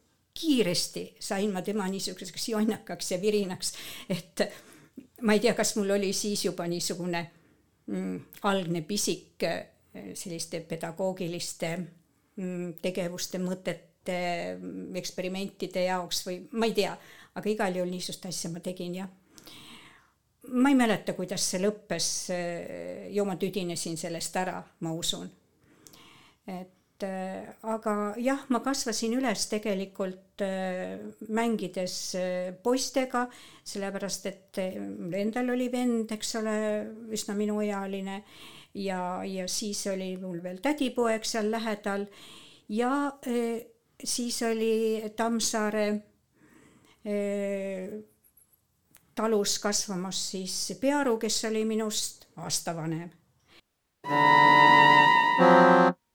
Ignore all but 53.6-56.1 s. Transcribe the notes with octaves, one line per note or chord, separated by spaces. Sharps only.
D3 A#5 B5
F3 F#3 C4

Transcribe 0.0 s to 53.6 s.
kiiresti sain ma tema niisuguseks jonnakaks ja virinaks, et ma ei tea, kas mul oli siis juba niisugune mm, algne pisik äh, selliste pedagoogiliste mm, tegevuste mõtet mingite mm, eksperimentide jaoks või ma ei tea, aga igal juhul niisugust asja ma tegin jah. ma ei mäleta, kuidas see lõppes, ju ma tüdinesin sellest ära, ma usun. et aga jah, ma kasvasin üles tegelikult äh, mängides äh, poistega, sellepärast et mul endal oli vend, eks ole, üsna minuealine ja, ja siis oli mul veel tädipoeg seal lähedal ja siis oli Tammsaare talus kasvamas siis Pearu, kes oli minust aasta vanem.